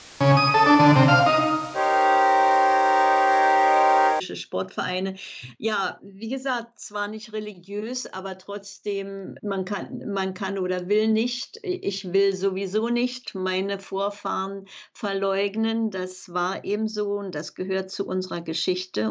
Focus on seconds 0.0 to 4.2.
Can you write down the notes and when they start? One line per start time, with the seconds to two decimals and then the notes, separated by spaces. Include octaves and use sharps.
0.21 C#3
0.37 D#6
0.54 A4
0.66 D4
0.79 D3
0.96 C3
1.08 F5
1.26 D#4
1.75 D#4 G4 A#4 C5 C#5